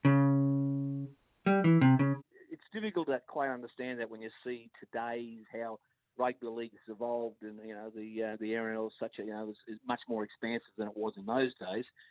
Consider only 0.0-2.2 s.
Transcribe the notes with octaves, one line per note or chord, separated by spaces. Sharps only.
C#3
G3
E3
C3
C#3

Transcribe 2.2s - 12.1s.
it's difficult to quite understand that when you see today's how rugby league has evolved and, you know, the uh, the area is such a, you know, is much more expansive than it was in those days.